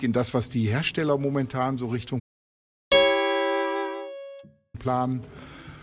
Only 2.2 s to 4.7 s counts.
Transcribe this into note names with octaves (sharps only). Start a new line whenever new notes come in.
E4 G4 C#5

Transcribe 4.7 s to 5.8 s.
planen.